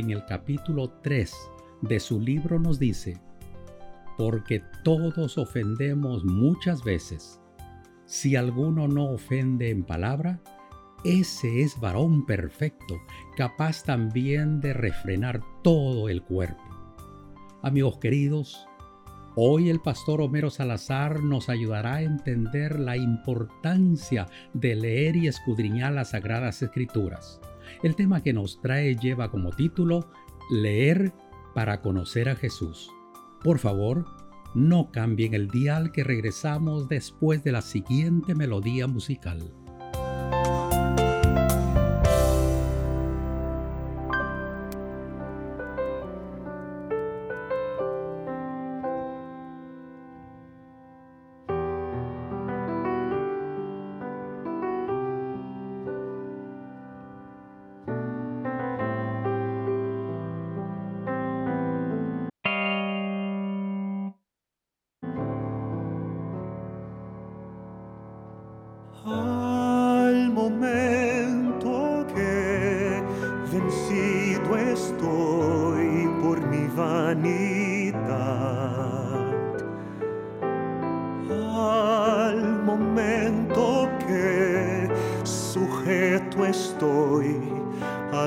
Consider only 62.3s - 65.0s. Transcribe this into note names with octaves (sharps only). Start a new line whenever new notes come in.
G3 C#5 D#5 F5